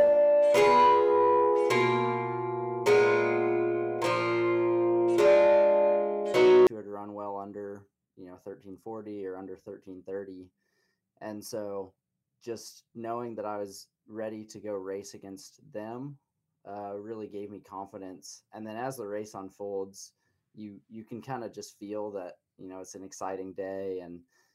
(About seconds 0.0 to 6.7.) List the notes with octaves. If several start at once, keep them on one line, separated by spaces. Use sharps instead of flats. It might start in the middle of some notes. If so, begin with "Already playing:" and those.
Already playing: A#3 D4 F4
B3 F4 G#4 B4
B2 A#3 F4
A#2 G#3 B3 F4
A#2 F3 A#3 F4
G#3 D4 F4
F#3 B3 D#4 F#4